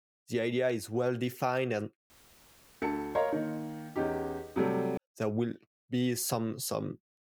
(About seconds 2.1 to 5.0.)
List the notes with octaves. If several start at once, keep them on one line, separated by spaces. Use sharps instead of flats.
D2 A4 A5 C#7
A#4 C#5 D#5 F5 A#5 C6
D#3 A#3
E2 C#4 D#4 G4
C3 F#3 G3 A3